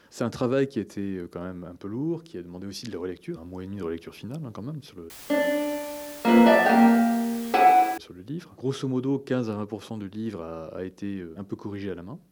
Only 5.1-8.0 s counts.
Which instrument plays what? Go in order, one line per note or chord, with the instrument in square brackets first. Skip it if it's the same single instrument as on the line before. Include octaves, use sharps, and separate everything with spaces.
[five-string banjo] D4
A#3 E4 F4 B4
B3 D5 E5 A5
A#3 G4
E4 F#5 G#5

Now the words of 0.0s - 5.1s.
C'est un travail qui a été euh, quand même un peu lourd, qui a demandé aussi de la relecture, un mois et demi de relecture finale hein, quand même sur